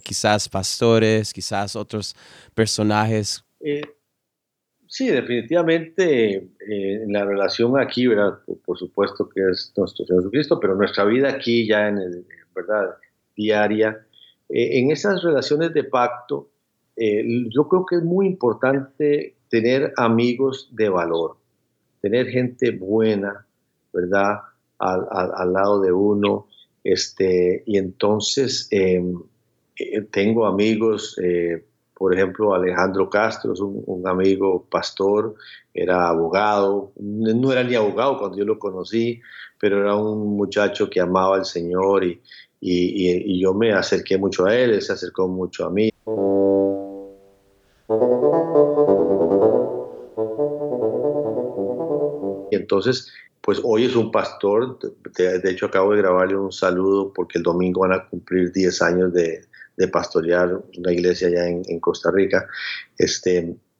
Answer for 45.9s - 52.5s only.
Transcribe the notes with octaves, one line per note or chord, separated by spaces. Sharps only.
A2
G2
A2
B2
B2
D3
E3
D3
D3
G2
E2
G2
E2
G2
A2
B2
A2
D3
D3
B2
A2
B2
D3
D3
A2
B2
G2
B2
E3
D3
D3
G2